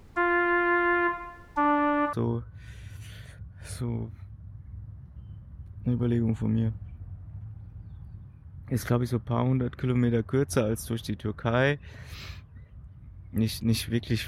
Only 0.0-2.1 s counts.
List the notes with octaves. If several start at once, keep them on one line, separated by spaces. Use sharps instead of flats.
F4
D4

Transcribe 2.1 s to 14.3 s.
so so eine Überlegung von mir. Ist glaube ich so ein paar hundert Kilometer kürzer als durch die Türkei nicht, nicht wirklich